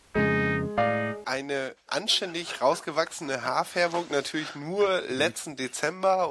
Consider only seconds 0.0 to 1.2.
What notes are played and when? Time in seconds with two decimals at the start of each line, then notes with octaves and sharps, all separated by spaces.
0.15 F2 C#3 G#3 D#4
0.78 A2 D#4 D5 F5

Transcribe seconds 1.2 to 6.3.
eine anständig rausgewachsene Haarfärbung natürlich nur letzten Dezember